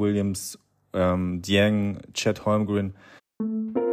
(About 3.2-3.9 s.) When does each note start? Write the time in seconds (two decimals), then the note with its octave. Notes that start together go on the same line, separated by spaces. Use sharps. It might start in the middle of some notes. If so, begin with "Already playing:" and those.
3.40 A3
3.75 C4 F4 A#4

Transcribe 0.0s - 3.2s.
Williams, ähm, Dieng, Chad Holmgren,